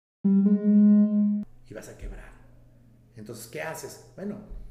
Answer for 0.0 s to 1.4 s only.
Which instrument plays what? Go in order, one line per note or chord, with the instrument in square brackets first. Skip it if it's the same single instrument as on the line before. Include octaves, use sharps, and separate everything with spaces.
[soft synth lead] G3
G#3